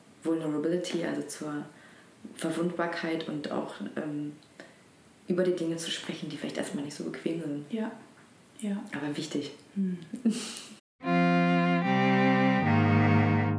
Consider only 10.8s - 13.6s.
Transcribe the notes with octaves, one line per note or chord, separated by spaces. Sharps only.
F3 C4 F4
C3 G3 C4 G4
G#2 D#3 A#3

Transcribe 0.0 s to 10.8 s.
Vulnerability, also zur Verwundbarkeit und auch ähm, über die Dinge zu sprechen, die vielleicht erstmal nicht so bequem sind. Ja, ja. Aber wichtig.